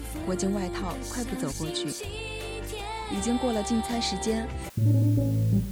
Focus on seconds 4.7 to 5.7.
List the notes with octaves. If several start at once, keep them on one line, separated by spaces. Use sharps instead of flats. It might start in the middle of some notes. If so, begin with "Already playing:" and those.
A2
D4
C#4
D4
A1 C#4
G3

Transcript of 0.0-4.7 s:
裹紧外套，快步走过去。已经过了进餐时间，